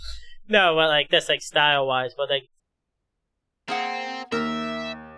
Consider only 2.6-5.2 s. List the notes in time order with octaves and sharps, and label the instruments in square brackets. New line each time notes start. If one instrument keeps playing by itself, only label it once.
[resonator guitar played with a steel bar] A#3 G#4 F#5 [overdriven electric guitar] C4
[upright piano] D#2 [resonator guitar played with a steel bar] A#4 [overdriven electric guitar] E5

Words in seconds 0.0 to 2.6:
No, but like that's like style wise, but like